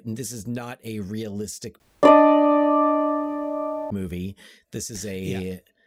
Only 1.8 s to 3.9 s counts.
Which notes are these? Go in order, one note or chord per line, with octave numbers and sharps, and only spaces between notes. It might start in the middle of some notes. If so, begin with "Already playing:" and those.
D4 D5 D#5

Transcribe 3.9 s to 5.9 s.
movie this is a Yeah.